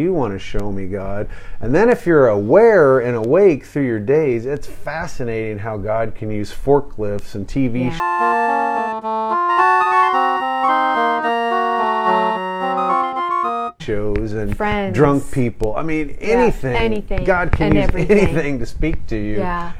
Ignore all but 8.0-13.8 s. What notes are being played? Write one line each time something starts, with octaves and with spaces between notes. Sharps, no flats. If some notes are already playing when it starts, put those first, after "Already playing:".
Already playing: F4 A5
A#3
C#4
A3
A3
F4
A#5
F#4 A5
F#4 D#6
C#6
C6
C4 A#5
C4
C#6
D#4 C6
A#3
A#3 A#5
F#4
A3
F#3
F#3
C4
D#6
F4 C#6
C6
F4 C6
C#6
A#3 D#6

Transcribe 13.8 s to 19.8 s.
shows and Friends. drunk people. I mean, anything. anything God can and use everything. anything to speak to you Yeah.